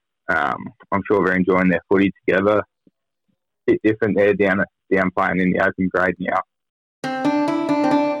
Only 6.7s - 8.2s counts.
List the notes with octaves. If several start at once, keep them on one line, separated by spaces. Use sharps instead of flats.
C4
D4
E4
D4
C4
D4